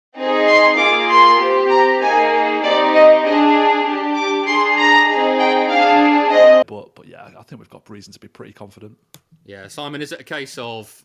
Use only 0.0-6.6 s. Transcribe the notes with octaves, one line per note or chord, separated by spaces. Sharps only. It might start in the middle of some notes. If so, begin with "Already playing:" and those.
C4 D#4 G#4
C6
A#3 F4 G#4 D6
C6
C4 G4
A#5
A#3 D#4 G#4 G#5
C4 D#4 G4 D5
D#5
D4 G#4 D#5
D4 G4
D6
D4 G#4 C6
A#5
C4 D#4 G#4
G5
D4 G#4 F5
C4 D#5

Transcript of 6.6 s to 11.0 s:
But but yeah, I think we've got reason to be pretty confident. Yeah, Simon, is it a case of?